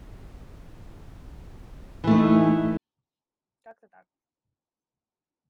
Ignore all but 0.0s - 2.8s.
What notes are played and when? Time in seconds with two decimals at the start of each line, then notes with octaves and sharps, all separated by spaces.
2.04 E3
2.07 A3
2.11 D#4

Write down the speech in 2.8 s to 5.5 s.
Как-то так.